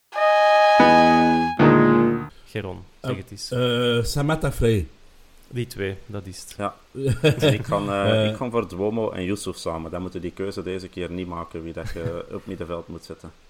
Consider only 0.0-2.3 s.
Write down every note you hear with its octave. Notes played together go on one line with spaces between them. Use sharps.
D#5 G#5
E2 B3
D2 A#2 D#3 G#3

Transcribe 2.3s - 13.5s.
Geron, zeg Eh, het eens. Eh Samata Frey. Die twee, dat is het. Ja. Dus ik, ga, eh, Eh. ik ga voor Duomo en Yusuf samen. Dan moeten die keuze deze keer niet maken wie dat je op middenveld moet zetten.